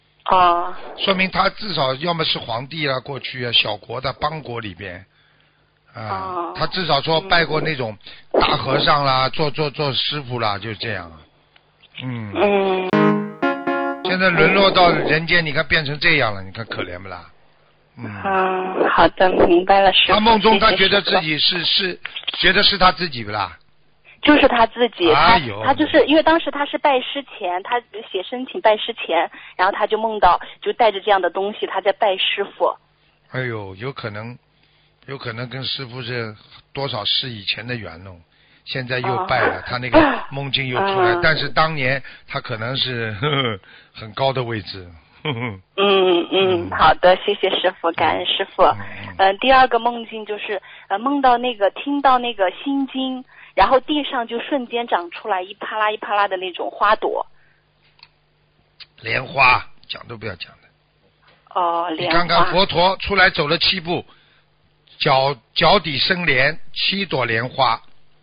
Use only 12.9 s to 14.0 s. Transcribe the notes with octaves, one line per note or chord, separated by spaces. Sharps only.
D#3 G#3
C#4 F4
C#4 F4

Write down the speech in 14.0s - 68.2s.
现在沦落到人间，你看变成这样了，你看可怜不啦？嗯，嗯，好的，明白了。他梦中他觉得自己是是觉得是他自己不啦？就是他自己，他他就是因为当时他是拜师前，他写申请拜师前，然后他就梦到就带着这样的东西，他在拜师傅。哎呦，有可能，有可能跟师傅是多少是以前的缘喽。现在又败了，哦他那个梦境又出来，嗯但是当年他可能是呵呵很高的位置。嗯嗯 嗯，好的，谢谢师傅，感恩师傅。嗯嗯、第二个梦境就是呃梦到那个听到那个心经，然后地上就瞬间长出来一啪啦一啪啦的那种花朵。莲花讲都不要讲的，哦，你莲花。看看佛陀出来走了七步，脚脚底生莲，七朵莲花，